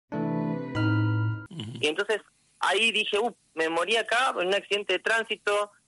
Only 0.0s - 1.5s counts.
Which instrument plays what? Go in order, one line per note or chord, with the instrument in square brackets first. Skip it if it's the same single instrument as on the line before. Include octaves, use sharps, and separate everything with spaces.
[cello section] C3 B4 [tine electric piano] E3 A3 D4
[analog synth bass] A2 [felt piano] D#4 [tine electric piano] B5 F6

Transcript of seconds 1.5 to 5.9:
Y entonces ahí dije, uh, me morí acá en un accidente de tránsito,